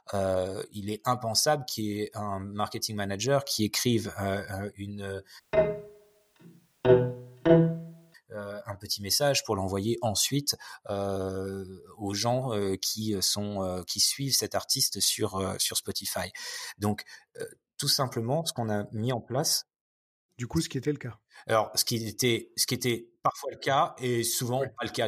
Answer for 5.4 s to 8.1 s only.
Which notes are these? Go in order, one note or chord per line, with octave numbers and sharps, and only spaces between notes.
G#3
B2
E3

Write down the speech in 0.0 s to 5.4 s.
euh, il est impensable qu'il y ait un marketing manager qui écrive euh, une,